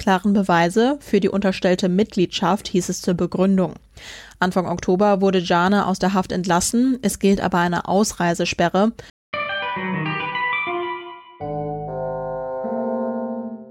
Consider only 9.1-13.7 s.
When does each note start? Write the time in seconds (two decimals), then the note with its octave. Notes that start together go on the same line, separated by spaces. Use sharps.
9.34 D5
9.49 G5
9.62 B4
9.76 F#3
9.94 D#3
10.06 G4
10.20 B4
10.35 B5
10.53 D6
10.67 F4
10.83 B5
11.40 G#1 D3 F#5
11.88 C3
12.64 A3 A#3